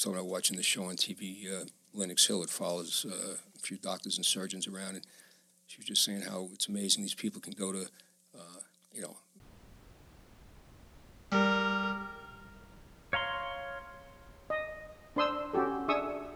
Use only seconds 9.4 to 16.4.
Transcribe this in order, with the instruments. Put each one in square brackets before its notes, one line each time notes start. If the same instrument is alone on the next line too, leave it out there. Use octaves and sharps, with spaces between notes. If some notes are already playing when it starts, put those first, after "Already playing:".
[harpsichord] G3 [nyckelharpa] A#4
[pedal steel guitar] C#5 F5 A#5 C6
[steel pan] D#5
D4 C5 C6 D#6 E6
C#4 F#4 G4 A4
D4 G#4 E5 C#6 D#6 E6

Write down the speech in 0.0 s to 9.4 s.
talking about watching the show on TV, uh, Lenox Hill. It follows uh, a few doctors and surgeons around, and she was just saying how it's amazing these people can go to, uh, you know,